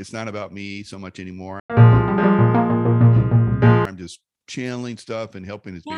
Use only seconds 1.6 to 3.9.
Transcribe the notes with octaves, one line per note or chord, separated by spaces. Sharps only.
A#3
A#2 F3 G#3
C2
G3
F3 G#3
G3
A#2
A#3
A#2
A#2
A#2
C2
A#2
C2
A#2 F3 G#3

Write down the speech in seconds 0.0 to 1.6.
it's not about me so much anymore.